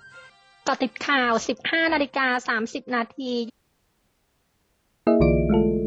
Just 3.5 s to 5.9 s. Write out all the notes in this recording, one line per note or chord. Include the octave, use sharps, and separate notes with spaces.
A#3 E4 G#4 D#5 E5
B1 D3 E3 F4 D5 D7
G#3 A3 F4 A4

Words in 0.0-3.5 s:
กาะติดข่าว 15 นาฬิกา 30 นาที